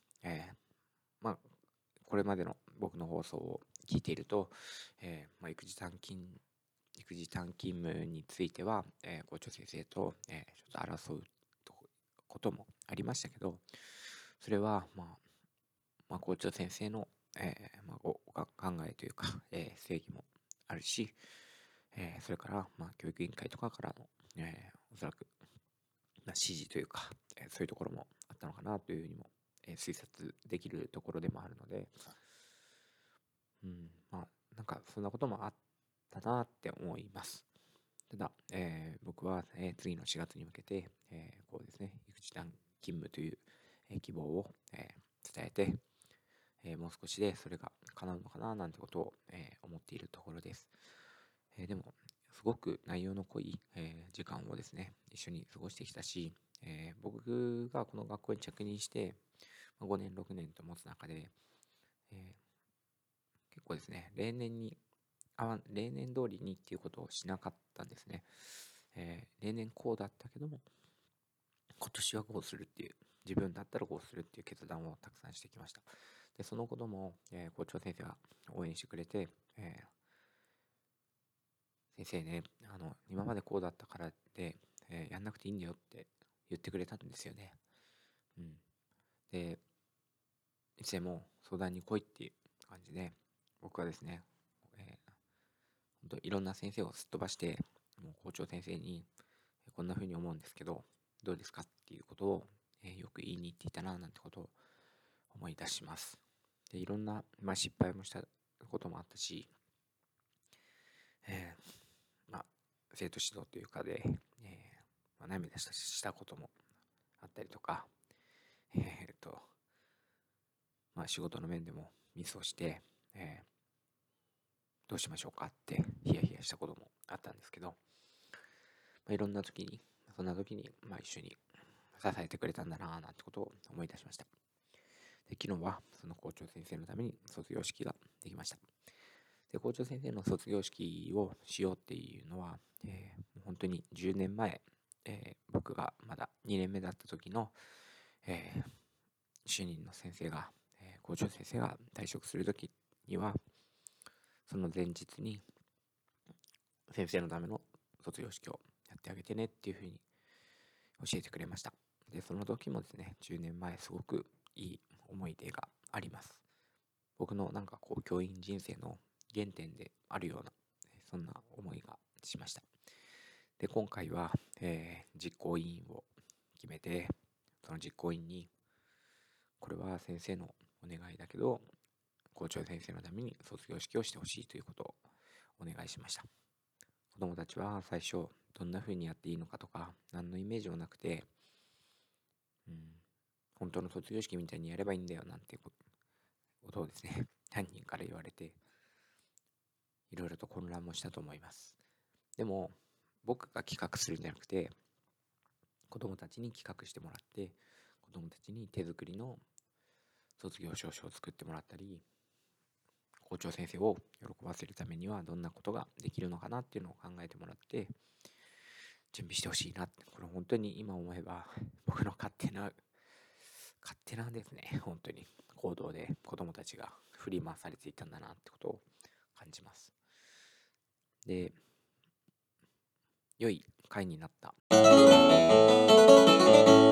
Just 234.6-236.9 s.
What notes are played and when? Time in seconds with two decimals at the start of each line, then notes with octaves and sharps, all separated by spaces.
234.71 A2 F#5
234.84 E5
234.91 C#4
234.97 G#4
235.07 B4
235.10 E2 A4
235.30 E3
235.49 A2
235.68 B3
235.88 A3 A4
235.98 B4
236.08 C#4 C#5
236.17 B4
236.27 E3 A4
236.40 F#4
236.46 A2
236.53 D4
236.66 A2 C#4